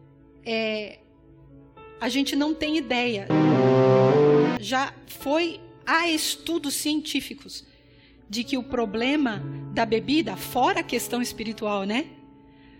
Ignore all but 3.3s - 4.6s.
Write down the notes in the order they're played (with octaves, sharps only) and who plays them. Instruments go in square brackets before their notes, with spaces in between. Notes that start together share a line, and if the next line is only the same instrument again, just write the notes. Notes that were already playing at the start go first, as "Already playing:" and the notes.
Already playing: [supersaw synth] B2 G3 C4 [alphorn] D#3
[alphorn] C3
[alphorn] D3 [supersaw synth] F3 B3 D#4